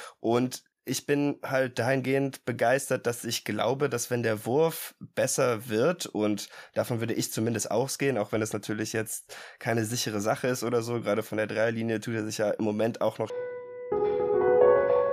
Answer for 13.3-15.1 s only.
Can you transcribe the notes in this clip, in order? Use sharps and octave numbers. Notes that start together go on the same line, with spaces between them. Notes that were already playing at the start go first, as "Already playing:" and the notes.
Already playing: B4
G#4
B4
G#4
F#4
B4
G#4
C#5
B4
C#5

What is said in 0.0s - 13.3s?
Und und ich bin halt dahingehend begeistert, dass ich glaube, dass wenn der Wurf besser wird und davon würde ich zumindest ausgehen, auch wenn es natürlich jetzt keine sichere Sache ist oder so, gerade von der Dreierlinie tut er sich ja im Moment auch noch